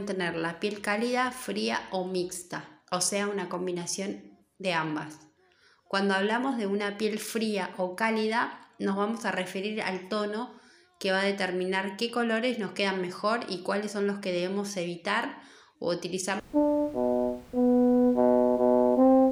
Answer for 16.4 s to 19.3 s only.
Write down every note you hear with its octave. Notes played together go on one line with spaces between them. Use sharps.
D4
B2
B3
B2
B2
C4